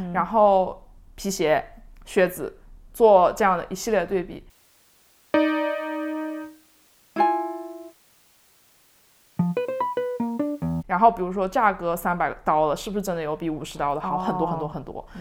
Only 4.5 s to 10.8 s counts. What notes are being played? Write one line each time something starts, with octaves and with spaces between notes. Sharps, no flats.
D#4 D5
E4 F4 G#5
F3
B4
C5
B5
B4
A#3
D4
E2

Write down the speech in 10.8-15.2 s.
然后比如说价格三百刀了，是不是真的有比五十刀的好很多很多很多？